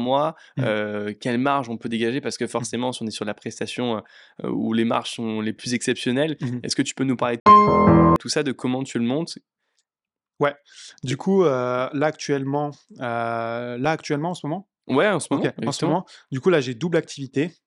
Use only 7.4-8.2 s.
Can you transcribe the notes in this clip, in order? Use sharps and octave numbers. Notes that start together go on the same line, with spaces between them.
G#3 C6
E1
E2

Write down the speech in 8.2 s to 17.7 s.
tout ça, de comment tu le montes? Ouais. Du coup, là actuellement, là actuellement en ce moment, Ouais, en ce moment. en ce moment. Du coup, là, j'ai double activité.